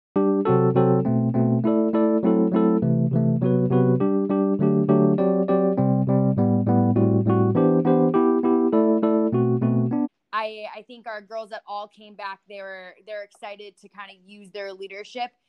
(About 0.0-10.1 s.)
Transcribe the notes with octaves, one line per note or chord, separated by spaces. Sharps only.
G3 D4 G4
C3 F#3 C4 F#4 A4
C3 F#3 C4 F#4 A4
B2 A3 C4
B2 A3 C4
A3 E4 A4 D5
A3 E4 A4 D5
F#3 A3 C4 E4 A4
F#3 A3 C4 E4 A4
C3 E3 A3
C3 E3 A3
C3 F#3 B3 F#4 B4
C3 F#3 B3 F#4 B4
G3 D4 G4
G3 D4 G4
D3 F#3 A3 D4 G4
D3 F#3 A3 D4 G4
F#3 C4 G4 D5
F#3 C4 G4 D5
C3 G3 C4
C3 G3 C4
A2 G3 B3
A2 G3 B3
A2 G3 C4 F#4
A2 G3 C4 F#4
E3 B3 D4 G4 C5
E3 B3 D4 G4 C5
B3 E4 G4
B3 E4 G4
A3 E4 A4 D5
A3 E4 A4 D5
B2 A3 C4 F#4
B2 A3 C4 F#4
B3 D4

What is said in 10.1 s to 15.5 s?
I I think our girls that all came back, they were they're excited to kind of use their leadership